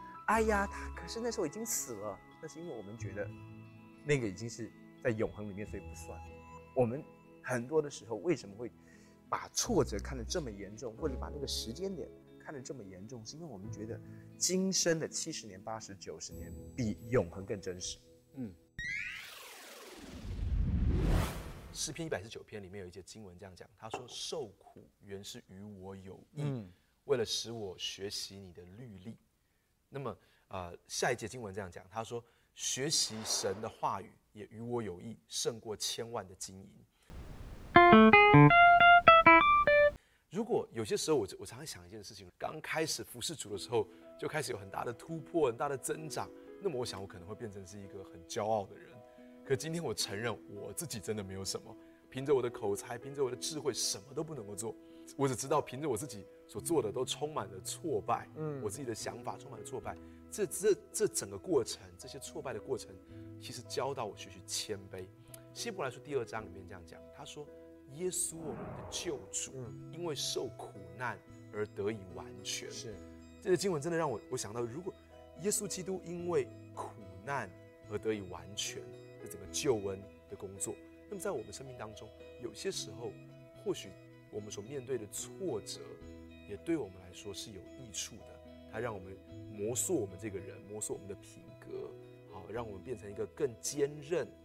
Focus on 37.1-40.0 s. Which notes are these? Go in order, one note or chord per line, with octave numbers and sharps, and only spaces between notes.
F4
A3
G#4
D3
F5
F5
E5
E4
D6
D5